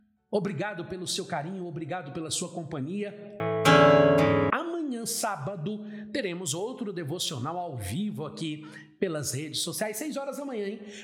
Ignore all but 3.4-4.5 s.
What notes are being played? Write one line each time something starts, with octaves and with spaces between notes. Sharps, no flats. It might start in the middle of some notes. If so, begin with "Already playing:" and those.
Already playing: A2 E3
E2 D3 C#4 E4
G#2 E3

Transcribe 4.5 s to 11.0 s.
Amanhã, sábado, teremos outro devocional ao vivo aqui pelas redes sociais, seis horas da manhã, hein?